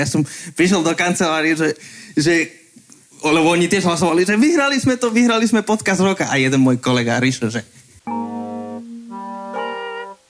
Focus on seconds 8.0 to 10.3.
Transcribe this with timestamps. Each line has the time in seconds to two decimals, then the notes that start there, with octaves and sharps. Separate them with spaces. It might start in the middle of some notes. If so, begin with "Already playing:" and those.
8.07 G#2 A#3 G#5 A#5
9.10 G3
9.54 A#4 C5 G#5 C6